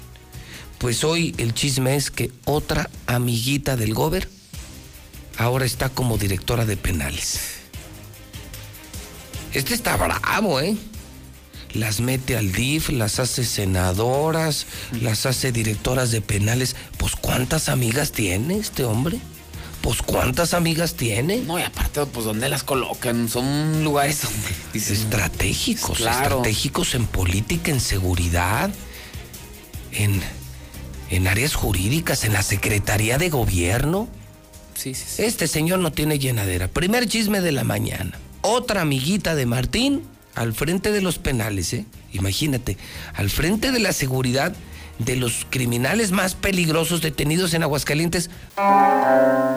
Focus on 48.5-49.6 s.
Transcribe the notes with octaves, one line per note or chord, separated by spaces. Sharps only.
G3
C#3
C#3
C4
C3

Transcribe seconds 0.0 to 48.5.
Pues hoy el chisme es que otra amiguita del gober ahora está como directora de penales. Este está bravo, ¿eh? Las mete al DIF, las hace senadoras, las hace directoras de penales. Pues ¿cuántas amigas tiene este hombre? Pues ¿cuántas amigas tiene? No, y aparte, pues, ¿dónde las colocan? Son lugares donde... Estratégicos, Claro. estratégicos en política, en seguridad, en, en áreas jurídicas, en la Secretaría de Gobierno. Sí, sí, sí. Este señor no tiene llenadera. Primer chisme de la mañana. Otra amiguita de Martín al frente de los penales, ¿eh? Imagínate, al frente de la seguridad de los criminales más peligrosos detenidos en Aguascalientes,